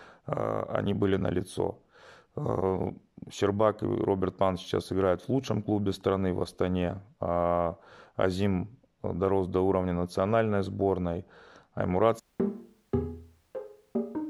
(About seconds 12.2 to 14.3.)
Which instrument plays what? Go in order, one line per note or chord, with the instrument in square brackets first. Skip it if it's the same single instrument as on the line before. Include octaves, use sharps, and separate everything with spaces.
[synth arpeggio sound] G3 G#3 A#3 F4 G4 A4
E2 A#2 D3 B3 G4 G#4
G#4 A4 C5
A#3 G4 G#4 D5
D4 D#4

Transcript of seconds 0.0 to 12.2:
Они были на лицо. Щербак и Роберт Пан сейчас играют в лучшем клубе страны в Астане. А Азим дорос до уровня национальной сборной. Аймурат